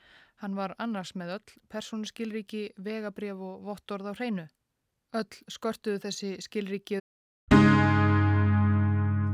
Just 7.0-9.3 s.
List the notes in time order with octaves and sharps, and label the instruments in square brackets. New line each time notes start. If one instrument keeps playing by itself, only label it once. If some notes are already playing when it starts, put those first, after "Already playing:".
[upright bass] G2 [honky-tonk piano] C#3 G#3 D#4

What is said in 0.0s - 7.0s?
Hann var annars með öll persónuskilriki, vegabrjöf og vottorð á hreinu. Öll skortuðu þessi skilriki